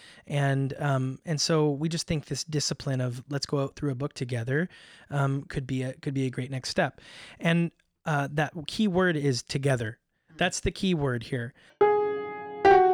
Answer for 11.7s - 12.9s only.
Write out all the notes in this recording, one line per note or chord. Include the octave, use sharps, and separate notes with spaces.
G#4
G4
F#4